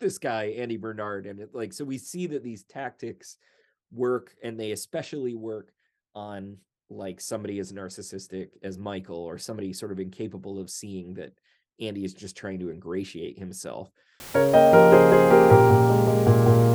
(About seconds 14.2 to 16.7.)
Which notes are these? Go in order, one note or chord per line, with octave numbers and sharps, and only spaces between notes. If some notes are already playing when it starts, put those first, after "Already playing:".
C#3 A#4 C#5
A#3 D#5 G5
F3 G4 A#4
C#3 G#4 C5
C#3 G#4 C5
A#3 G4 A#4
A#2 G4 A#4
A#2
G#3
G#3
A#2
A#2